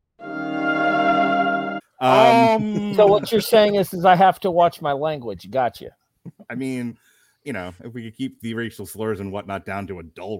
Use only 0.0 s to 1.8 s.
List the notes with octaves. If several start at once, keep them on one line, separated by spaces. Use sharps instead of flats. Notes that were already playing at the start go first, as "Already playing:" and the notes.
D#3 G3 C#4 F5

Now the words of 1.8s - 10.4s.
Um, Um, So what you're saying is, is I have to watch my language. Gotcha. I mean, you know, if we could keep the racial slurs and whatnot down to a dull